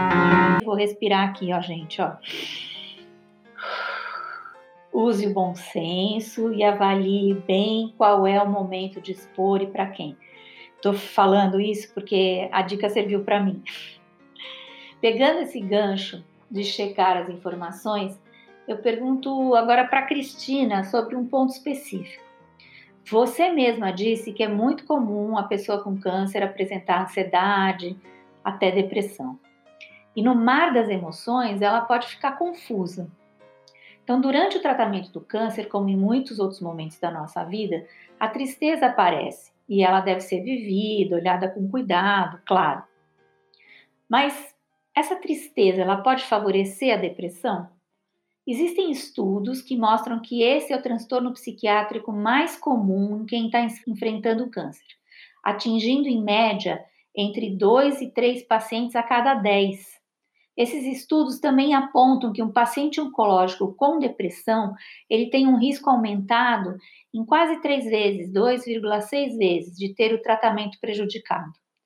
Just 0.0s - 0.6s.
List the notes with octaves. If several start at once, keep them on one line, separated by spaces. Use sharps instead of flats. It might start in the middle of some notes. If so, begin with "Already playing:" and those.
Already playing: F#3
F3
F#3